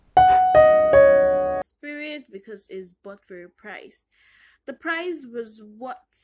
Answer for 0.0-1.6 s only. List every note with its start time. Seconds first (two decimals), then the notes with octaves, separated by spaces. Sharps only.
0.17 F#5
0.55 D#5
0.93 C#5